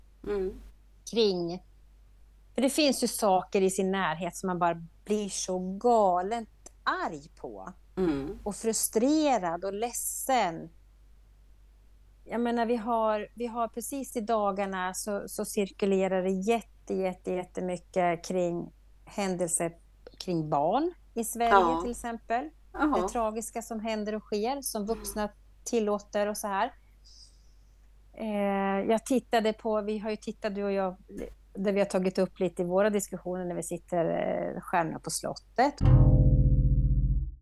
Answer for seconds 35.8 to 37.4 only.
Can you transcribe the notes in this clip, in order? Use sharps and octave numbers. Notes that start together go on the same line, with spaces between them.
F#1 B1